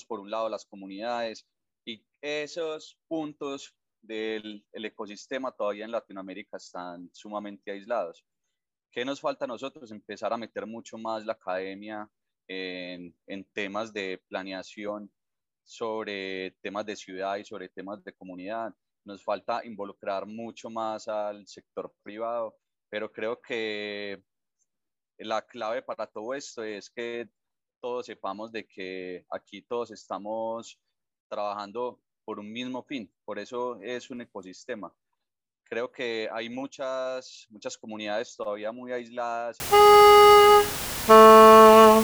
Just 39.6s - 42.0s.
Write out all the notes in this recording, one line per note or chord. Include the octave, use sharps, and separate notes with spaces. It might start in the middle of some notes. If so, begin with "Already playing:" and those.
G#4
A3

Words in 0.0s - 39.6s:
por un lado las comunidades y esos puntos del el ecosistema todavía en Latinoamérica están sumamente aislados. ¿Qué nos falta a nosotros? Empezar a meter mucho más la academia en, en temas de planeación sobre temas de ciudad y sobre temas de comunidad. Nos falta involucrar mucho más al sector privado, pero creo que la clave para todo esto es que todos sepamos de que aquí todos estamos trabajando por un mismo fin, por eso es un ecosistema. Creo que hay muchas, muchas comunidades todavía muy aisladas